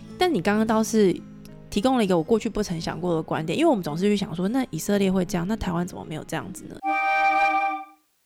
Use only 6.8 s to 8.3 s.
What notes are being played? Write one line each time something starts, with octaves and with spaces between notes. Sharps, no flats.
D#4 G5 D6